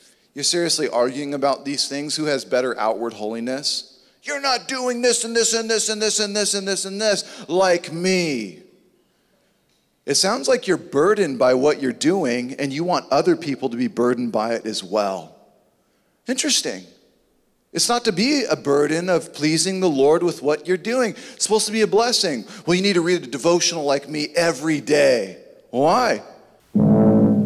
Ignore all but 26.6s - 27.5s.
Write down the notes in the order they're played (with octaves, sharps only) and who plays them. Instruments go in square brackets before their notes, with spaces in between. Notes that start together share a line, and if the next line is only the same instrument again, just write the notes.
[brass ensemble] A1 A2 [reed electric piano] D3 G#3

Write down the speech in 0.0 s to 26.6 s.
You're seriously arguing about these things? Who has better outward holiness? You're not doing this and this and this and this and this and this and this like me. It sounds like you're burdened by what you're doing and you want other people to be burdened by it as well. Interesting. It's not to be a burden of pleasing the Lord with what you're doing. It's supposed to be a blessing. Well, you need to read a devotional like me every day. Why?